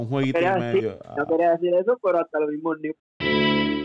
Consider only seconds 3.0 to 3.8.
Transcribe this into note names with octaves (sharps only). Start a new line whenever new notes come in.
D2 E4 B5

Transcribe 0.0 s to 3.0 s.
no jueguito y quería, decir, medio. no quería decir eso, pero hasta los mismos Knicks